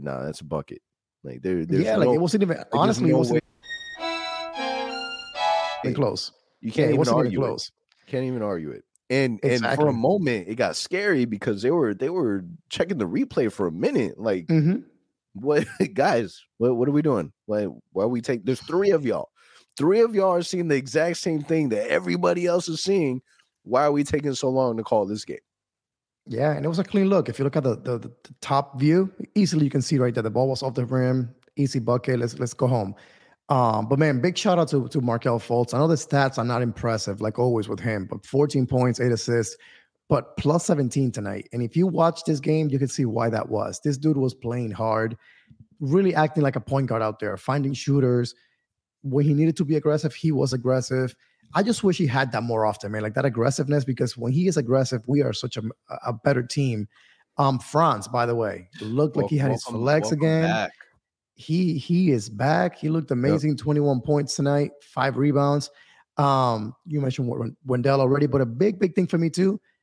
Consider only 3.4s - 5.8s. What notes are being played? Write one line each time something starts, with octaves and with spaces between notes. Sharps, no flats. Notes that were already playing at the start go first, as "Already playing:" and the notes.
A#6
E4 F#5 E6
A#3 C4 G5 G#5
F6
D5 E5 F#5 G#5 A5 B5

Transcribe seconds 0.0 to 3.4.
nah, that's a bucket." Like there, yeah, no, like it wasn't even like, honestly, no it wasn't way.